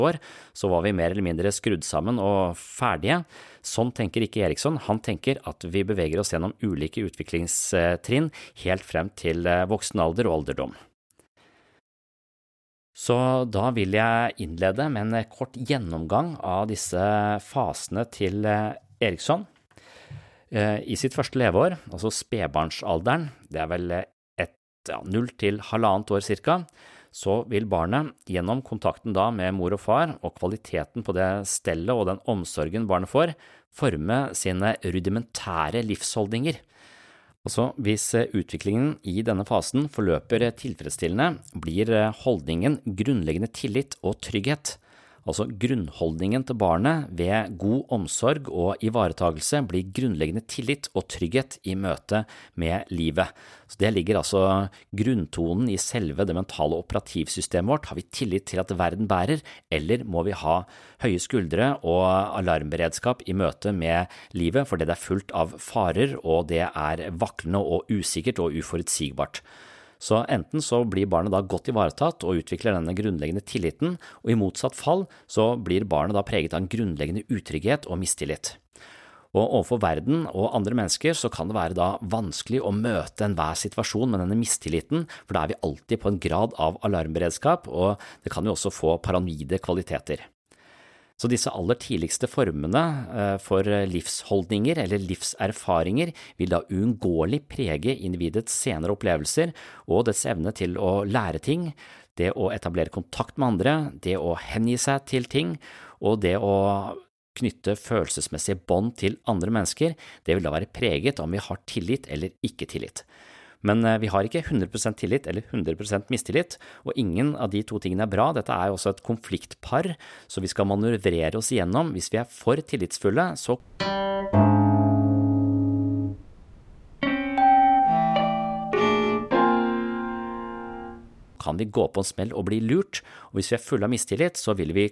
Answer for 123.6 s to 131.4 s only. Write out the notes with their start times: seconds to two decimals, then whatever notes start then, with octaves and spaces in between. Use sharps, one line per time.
123.80 G3
124.33 G#2 C#4 D4 C5 E5 F5
127.03 C4 C#4
127.38 G5
127.83 E3 A3
128.16 D5
128.73 A#2 A3 D4 F#4 G#4
129.31 A#3 C4 F4 G#5